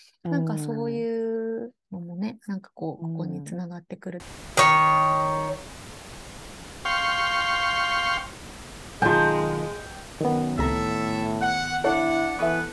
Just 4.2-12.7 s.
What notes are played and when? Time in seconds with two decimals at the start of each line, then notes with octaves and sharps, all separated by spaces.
4.57 D#3 C#5
6.85 F5 G5 C6 C#6
9.02 B1 D#3 G#3 F4 G5 A5
10.21 F#2 D#3 B3
10.58 C#2 A2 C3 A4 E5 A#5
11.42 F#5
11.84 D4 E4 A4 C#5 F#5
12.39 E3 B3 A4 B4 E5 C#6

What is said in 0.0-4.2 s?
うなんかそうん。いうのもね、なんかこう、うここにつん。ながってくる。